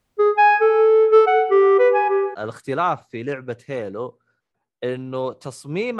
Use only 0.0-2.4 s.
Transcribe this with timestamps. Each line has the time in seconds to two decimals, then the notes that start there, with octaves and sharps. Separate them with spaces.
0.19 G#4
0.38 G#5
0.61 A4
1.11 A4
1.27 F#5
1.51 G4
1.79 B4
1.94 G#5
2.09 G4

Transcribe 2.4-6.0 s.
الاختلاف في لعبة هيلو إنه تصميم